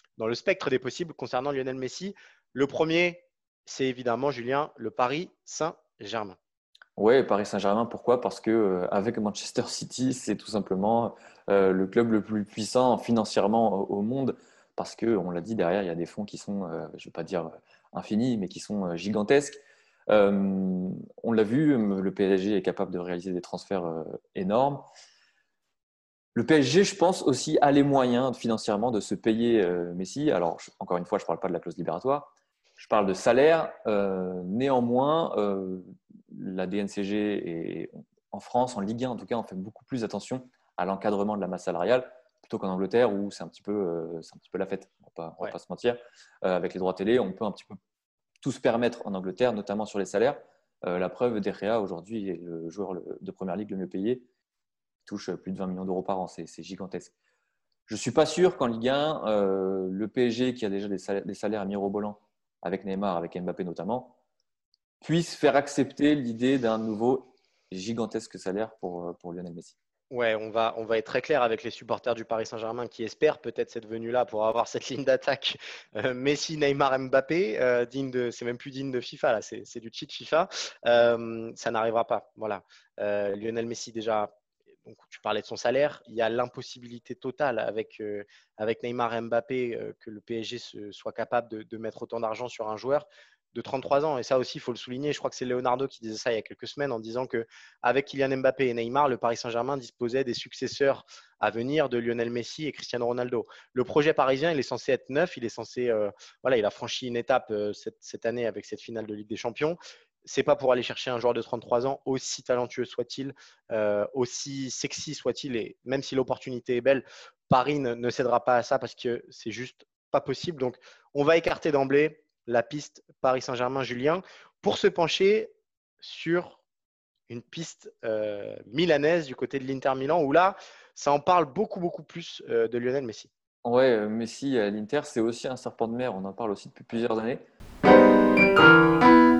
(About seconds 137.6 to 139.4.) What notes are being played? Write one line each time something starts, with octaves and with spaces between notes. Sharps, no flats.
G3 G#3 B3 D#4 C5 F#5
G3 D7
D3 E3 A#4 D#6 F6
B3 E4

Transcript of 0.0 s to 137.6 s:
dans le spectre des possibles concernant Lionel Messi. Le premier, c'est évidemment, Julien, le Paris Saint-Germain. Oui, Paris Saint-Germain, pourquoi? Parce que euh, avec Manchester City, c'est tout simplement euh, le club le plus puissant financièrement au, monde. Parce que, on l'a dit, derrière, il y a des fonds qui sont, euh, je ne vais pas dire infinis, mais qui sont gigantesques. On l'a vu, le PSG est capable de réaliser des transferts énormes. Le PSG, je pense aussi, a les moyens financièrement de se payer euh, Messi. Alors, encore une fois, je ne parle pas de la clause libératoire, je parle de salaire. néanmoins, la DNCG et en France, en Ligue 1 en tout cas, on fait beaucoup plus attention à l'encadrement de la masse salariale plutôt qu'en Angleterre où c'est un petit peu, c'est un petit peu la fête. On ne va, pas se mentir. avec les droits télé, on peut un petit peu tout se permettre en Angleterre, notamment sur les salaires. Euh, la preuve, Derrea aujourd'hui est le joueur de première ligue le mieux payé. Touche plus de 20 millions d'euros par an, c'est gigantesque. Je ne suis pas sûr qu'en Ligue 1, euh, le PSG, qui a déjà des salaires, des salaires avec Neymar, avec Mbappé notamment, puisse faire accepter l'idée d'un nouveau gigantesque salaire pour, pour Lionel Messi. Ouais, on va, on va être très clair avec les supporters du Paris Saint-Germain qui espèrent peut-être cette venue-là pour avoir cette ligne d'attaque euh, Messi, Neymar, Mbappé. Euh, digne de, c'est même plus digne de FIFA là, c'est, du cheat FIFA. Euh, ça n'arrivera pas. Voilà. Lionel Messi déjà. Donc, tu parlais de son salaire. Il y a l'impossibilité totale avec, avec Neymar et Mbappé que le PSG soit capable de, mettre autant d'argent sur un joueur de 33 ans. Et ça aussi, il faut le souligner. Je crois que c'est Leonardo qui disait ça il y a quelques semaines en disant que avec Kylian Mbappé et Neymar, le Paris Saint-Germain disposait des successeurs à venir de Lionel Messi et Cristiano Ronaldo. Le projet parisien, il est censé être neuf. Il est censé, euh, voilà, il a franchi une étape euh, cette, année avec cette finale de Ligue des Champions. C'est pas pour aller chercher un joueur de 33 ans, aussi talentueux soit-il, euh, aussi sexy soit-il, et même si l'opportunité est belle, Paris ne, cédera pas à ça parce que c'est juste pas possible. Donc, on va écarter d'emblée la piste Paris Saint-Germain-Julien pour se pencher sur une piste euh, milanaise du côté de l'Inter Milan où là, ça en parle beaucoup, beaucoup plus euh, de Lionel Messi. Ouais, Messi à l'Inter, c'est aussi un serpent de mer. On en parle aussi depuis plusieurs années.